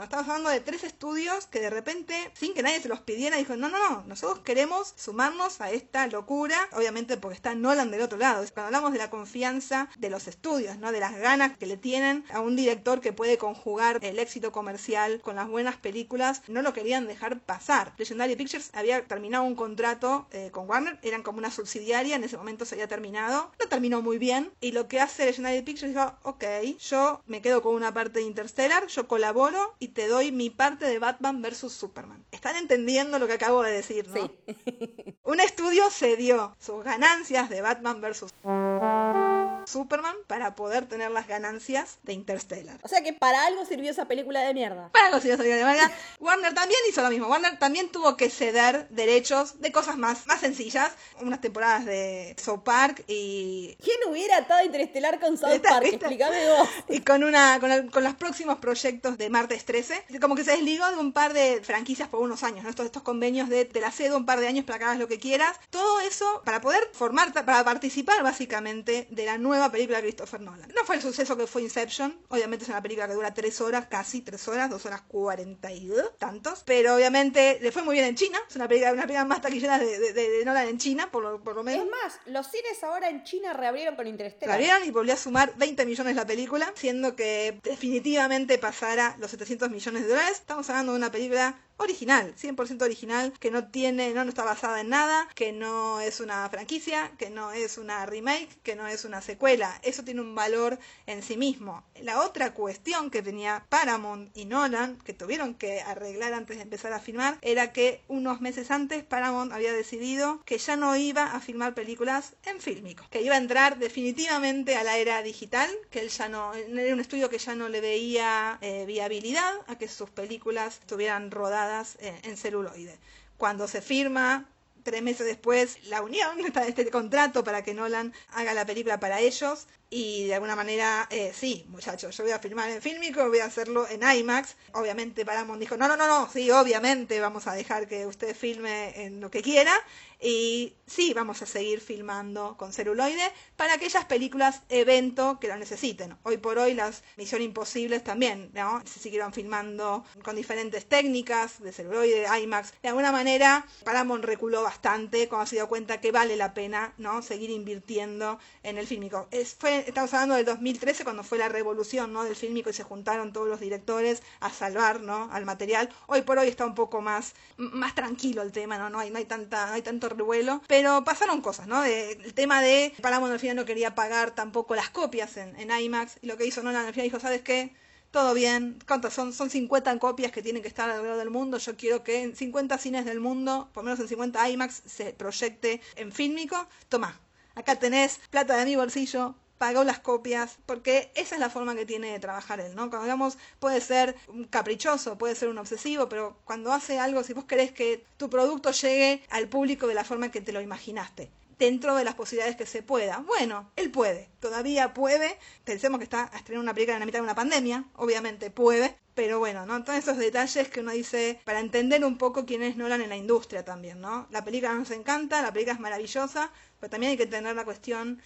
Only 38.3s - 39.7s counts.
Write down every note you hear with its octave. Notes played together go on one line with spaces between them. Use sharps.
G3
A3
G4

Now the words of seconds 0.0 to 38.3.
Estamos hablando de tres estudios que de repente, sin que nadie se los pidiera, dijo, no, no, no, nosotros queremos sumarnos a esta locura, obviamente porque está Nolan del otro lado. Cuando hablamos de la confianza de los estudios, ¿no? De las ganas que le tienen a un director que puede conjugar el éxito comercial con las buenas películas, no lo querían dejar pasar. Legendary Pictures había terminado un contrato eh, con Warner, eran como una subsidiaria, en ese momento se había terminado, no terminó muy bien, y lo que hace Legendary Pictures dijo, ok, yo me quedo con una parte de Interstellar, yo colaboro y te doy mi parte de Batman vs. Superman. ¿Están entendiendo lo que acabo de decir, no? Sí. Un estudio cedió sus ganancias de Batman vs.